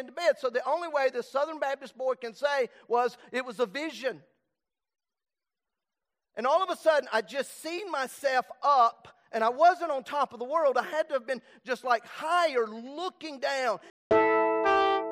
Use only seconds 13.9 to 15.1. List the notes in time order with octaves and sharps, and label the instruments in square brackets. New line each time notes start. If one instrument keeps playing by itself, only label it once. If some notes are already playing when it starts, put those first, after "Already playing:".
[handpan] E4 A4 E5
[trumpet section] G4